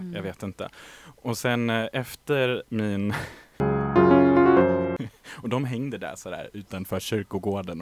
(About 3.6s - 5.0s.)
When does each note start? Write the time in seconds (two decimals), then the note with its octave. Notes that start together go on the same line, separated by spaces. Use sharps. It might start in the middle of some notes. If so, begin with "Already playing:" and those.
Already playing: C#2 C#3 F#3 G#4
3.96 F#2 C#3 F#3 F4
4.11 C#4
4.37 F4
4.46 F#4
4.57 F#2 F3 C5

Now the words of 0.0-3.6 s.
Mm. jag vet inte. Och sen eh, efter min